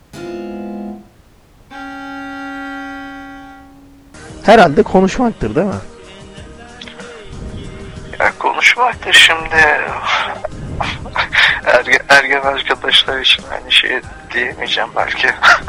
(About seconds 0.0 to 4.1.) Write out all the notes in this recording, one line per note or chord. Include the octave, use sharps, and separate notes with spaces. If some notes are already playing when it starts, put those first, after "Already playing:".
G#3 B3 C4 E4 F4
C#4 G5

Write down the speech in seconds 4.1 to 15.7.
Herhalde konuşmaktır değil mi? Ya konuşmaktır şimdi ergen, ergen arkadaşlar için aynı şey diyemeyeceğim belki.